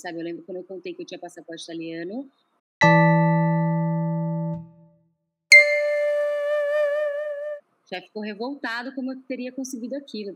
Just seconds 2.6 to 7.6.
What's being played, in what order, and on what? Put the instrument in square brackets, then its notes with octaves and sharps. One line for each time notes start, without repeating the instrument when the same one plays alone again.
[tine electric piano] E3 D5 A5 B6
[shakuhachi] D5 [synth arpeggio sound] C7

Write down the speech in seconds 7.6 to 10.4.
já ficou revoltado como eu teria conseguido aquilo,